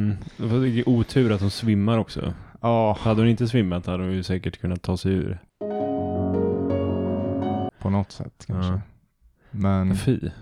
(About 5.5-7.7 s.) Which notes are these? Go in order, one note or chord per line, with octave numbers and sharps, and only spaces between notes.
G#3 D#5
F#5
C#3 D#5
F#1
F#2
G#3 A#4
C#3
F#1 C#5
F#2
G#1
C#3
G#1 F#5